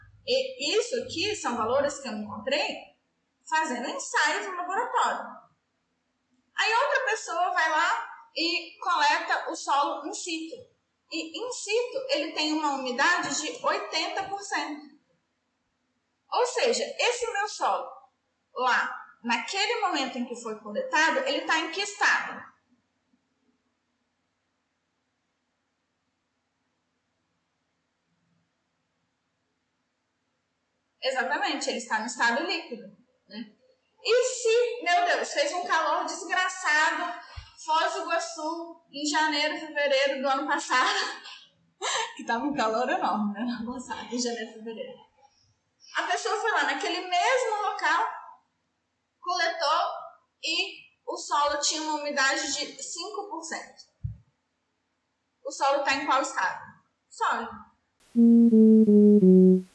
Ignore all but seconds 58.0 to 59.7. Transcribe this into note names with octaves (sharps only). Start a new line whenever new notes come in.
A#3
A3
G#3
F#3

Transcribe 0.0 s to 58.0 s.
isso aqui são valores que eu encontrei fazendo ensaios no laboratório. Aí outra pessoa vai lá e coleta o solo in situ. E in situ ele tem uma umidade de 80%. Ou seja, esse meu solo lá, naquele momento em que foi coletado, ele está em que estado? Exatamente, ele está no estado líquido. Né? E se, meu Deus, fez um calor desgraçado, Foz do Iguaçu, em janeiro, fevereiro do ano passado, que estava um calor enorme, né? Passado, em janeiro, fevereiro. A pessoa foi lá naquele mesmo local, coletou e o solo tinha uma umidade de 5%. O solo está em qual estado? Sólido.